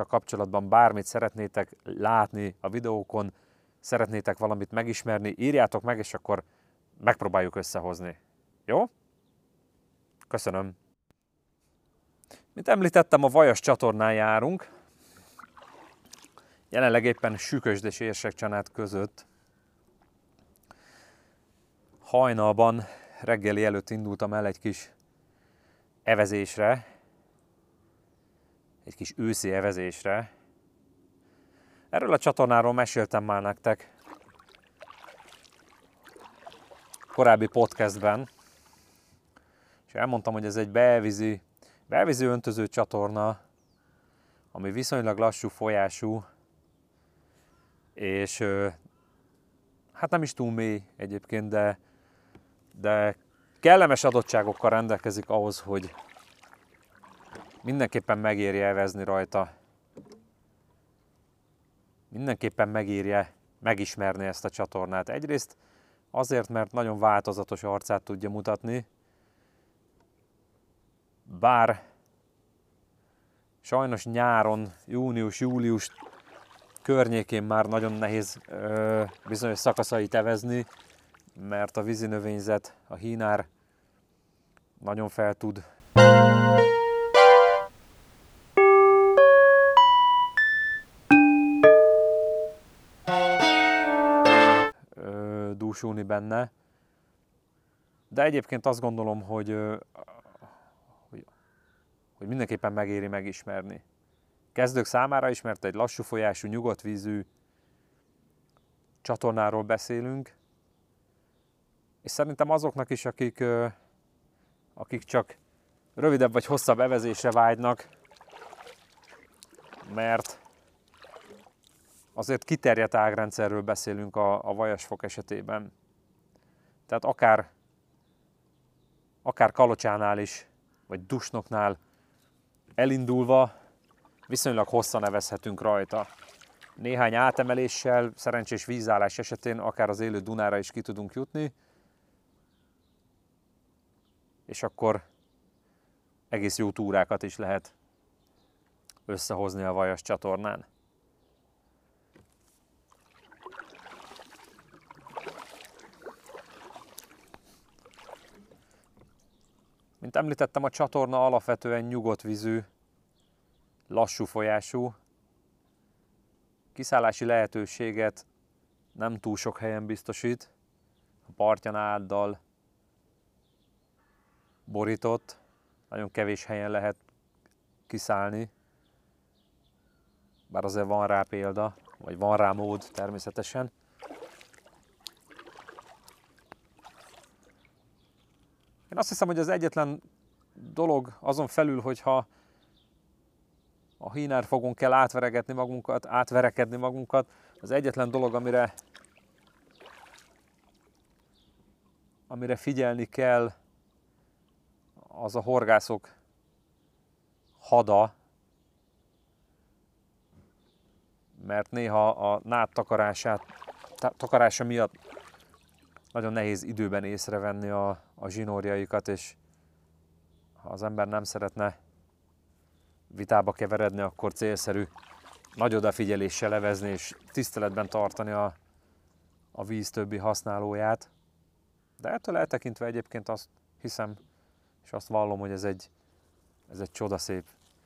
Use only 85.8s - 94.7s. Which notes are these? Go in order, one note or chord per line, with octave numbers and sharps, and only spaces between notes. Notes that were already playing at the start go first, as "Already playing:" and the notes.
A#2 G#3 C5 F5 A#5 F#6
A#4
B4 D5 F5 G5 C6
G4
C#5
B5
A6
D4 D#7
A4 D#5
F3 F#5
A3 D#4
D4
G#2 A4 C5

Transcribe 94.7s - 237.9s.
ö, dúsulni benne. De egyébként azt gondolom, hogy, ö, hogy, hogy mindenképpen megéri megismerni. Kezdők számára is, mert egy lassú folyású, nyugodt vízű csatornáról beszélünk, és szerintem azoknak is, akik, akik csak rövidebb vagy hosszabb evezésre vágynak, mert azért kiterjedt ágrendszerről beszélünk a, a vajasfok esetében. Tehát akár, akár kalocsánál is, vagy dusnoknál elindulva viszonylag hosszan nevezhetünk rajta. Néhány átemeléssel, szerencsés vízállás esetén akár az élő Dunára is ki tudunk jutni, és akkor egész jó túrákat is lehet összehozni a Vajas csatornán. Mint említettem, a csatorna alapvetően nyugodt vízű, lassú folyású. Kiszállási lehetőséget nem túl sok helyen biztosít. A partján áldal borított, nagyon kevés helyen lehet kiszállni, bár azért van rá példa, vagy van rá mód természetesen. Én azt hiszem, hogy az egyetlen dolog azon felül, hogyha a hínárfogon kell átveregetni magunkat, átverekedni magunkat, az egyetlen dolog, amire amire figyelni kell, az a horgászok hada, mert néha a nád takarását, takarása miatt nagyon nehéz időben észrevenni a, a zsinórjaikat, és ha az ember nem szeretne vitába keveredni, akkor célszerű nagy odafigyeléssel levezni és tiszteletben tartani a, a víz többi használóját. De ettől eltekintve egyébként azt hiszem, és azt vallom, hogy ez egy, ez egy csodaszép